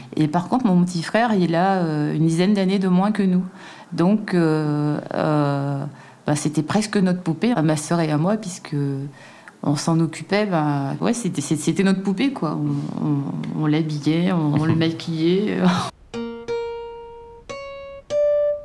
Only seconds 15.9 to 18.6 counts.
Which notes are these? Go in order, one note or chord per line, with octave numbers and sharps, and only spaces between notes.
A#3
A#4
C#5
D5